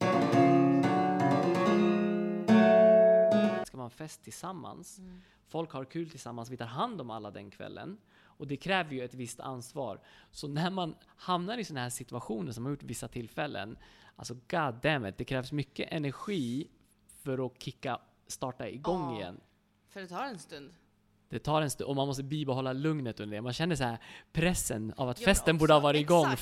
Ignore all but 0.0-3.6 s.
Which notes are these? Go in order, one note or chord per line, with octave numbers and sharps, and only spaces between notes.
D3 F#3
C#3 F3
D3
C#3 F3
D3 F#3
C#3
D3
F3
F#3
F3 G#3
F#3 A3
G#3
F#3